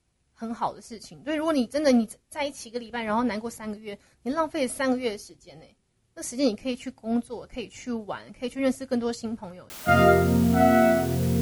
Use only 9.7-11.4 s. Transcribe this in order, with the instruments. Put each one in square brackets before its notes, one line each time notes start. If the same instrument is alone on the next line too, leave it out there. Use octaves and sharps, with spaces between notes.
[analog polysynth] F2 C3 F3 A#3 [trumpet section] D#5 F5
[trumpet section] E5 F#5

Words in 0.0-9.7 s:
很好的事情。对，如果你真的你在一起一个礼拜，然后难过三个月，你浪费了三个月的时间呢？那时间你可以去工作，可以去玩，可以去认识更多新朋友。